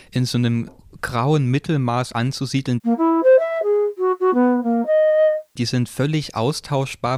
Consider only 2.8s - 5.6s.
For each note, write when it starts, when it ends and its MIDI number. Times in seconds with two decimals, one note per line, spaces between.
2.84 2.93 58
2.97 3.20 64
3.23 3.38 72
3.38 3.61 76
3.62 3.84 68
3.97 4.11 66
4.20 4.33 66
4.33 4.63 59
4.63 4.84 58
4.86 5.31 75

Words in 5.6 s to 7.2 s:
Die sind völlig austauschbar.